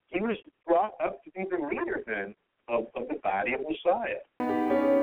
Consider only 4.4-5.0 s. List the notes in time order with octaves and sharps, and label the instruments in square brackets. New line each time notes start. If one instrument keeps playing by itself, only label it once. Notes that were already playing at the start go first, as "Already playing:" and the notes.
Already playing: [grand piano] B3 [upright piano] D#4
[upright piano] G4
[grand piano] C#4 [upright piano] G4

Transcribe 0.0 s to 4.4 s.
He was brought up to be the leader then of, of the body of Messiah,